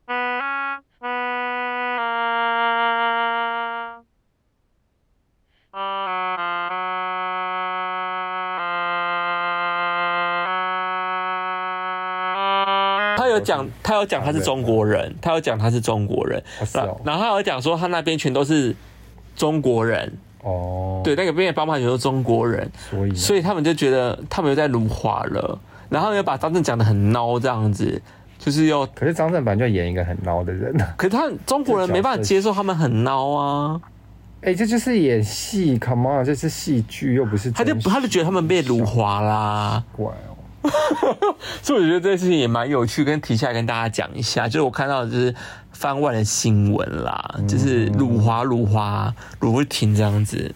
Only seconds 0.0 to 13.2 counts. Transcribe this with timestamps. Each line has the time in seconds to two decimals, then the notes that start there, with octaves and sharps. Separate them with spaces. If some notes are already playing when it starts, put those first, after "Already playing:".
0.09 B3
0.41 C#4
1.04 B3
1.98 A#3
5.75 G3
6.07 F#3
6.37 F3
6.70 F#3
8.58 F3
10.46 F#3
12.35 G3
12.66 G3
12.98 G#3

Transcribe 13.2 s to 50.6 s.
他有讲，他有讲他是中国人，他有讲他是中国人。然后他有讲说他那边全都是中国人。哦，对，那个边帮派全都是中国人，所以所以他们就觉得他们又在辱华了。然后又把张震讲的很孬，这样子，就是要。可是张震本来就演一个很孬的人。可是他中国人没办法接受他们很孬啊。哎、欸，这就是演戏，Come on，这是戏剧，又不是。他就他就觉得他们被辱华啦。怪哦。所以我觉得这件事情也蛮有趣，跟提下来跟大家讲一下。就是我看到的就是番外的新闻啦，就是辱华辱华辱不停这样子。